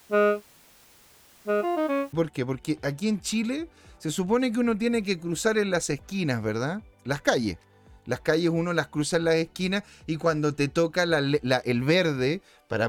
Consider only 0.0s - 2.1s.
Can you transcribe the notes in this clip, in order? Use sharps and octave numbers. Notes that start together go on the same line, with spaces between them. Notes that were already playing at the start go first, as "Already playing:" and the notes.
G#3
G#3
F4
D#4
C#4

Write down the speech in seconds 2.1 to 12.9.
¿Por qué? Porque aquí en Chile se supone que uno tiene que cruzar en las esquinas, ¿verdad? Las calles. Las calles uno las cruza en las esquinas y cuando te toca el verde para